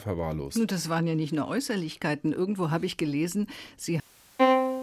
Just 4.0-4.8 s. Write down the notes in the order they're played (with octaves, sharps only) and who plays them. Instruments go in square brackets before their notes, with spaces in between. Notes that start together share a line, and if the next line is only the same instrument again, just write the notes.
[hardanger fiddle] C4